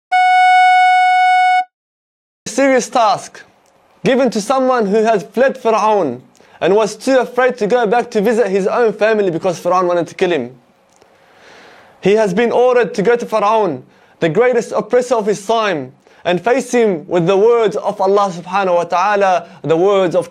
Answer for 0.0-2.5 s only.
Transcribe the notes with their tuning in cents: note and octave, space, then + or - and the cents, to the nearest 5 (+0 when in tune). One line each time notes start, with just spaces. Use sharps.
F#5 -10